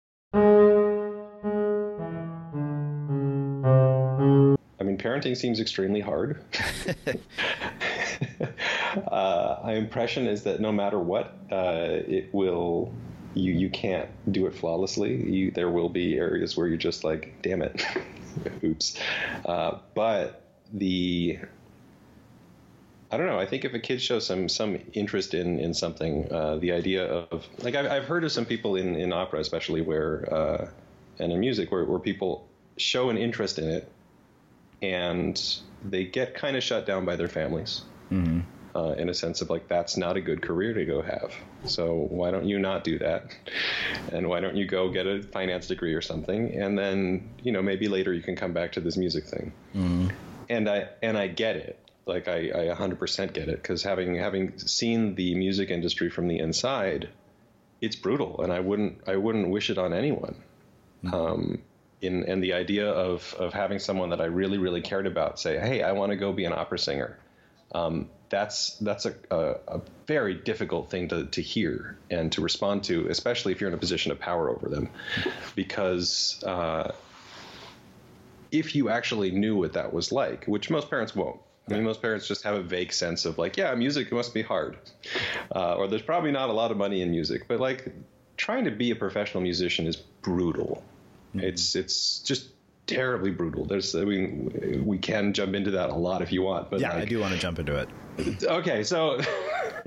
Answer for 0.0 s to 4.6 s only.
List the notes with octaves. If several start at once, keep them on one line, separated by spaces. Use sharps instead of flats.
G#3
G#3
E3
D3
C#3
C3
C#3